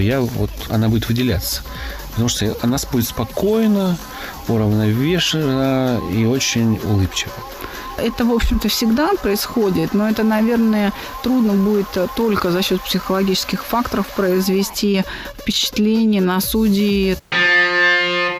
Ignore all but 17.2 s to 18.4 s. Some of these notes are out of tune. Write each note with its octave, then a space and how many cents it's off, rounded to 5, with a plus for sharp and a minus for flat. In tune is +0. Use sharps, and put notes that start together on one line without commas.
F3 +20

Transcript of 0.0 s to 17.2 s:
я вот она будет выделяться. Потому что она будет спокойно, уравновешена и очень улыбчива. Это, в общем-то, всегда происходит, но это, наверное, трудно будет только за счет психологических факторов произвести впечатление на судьи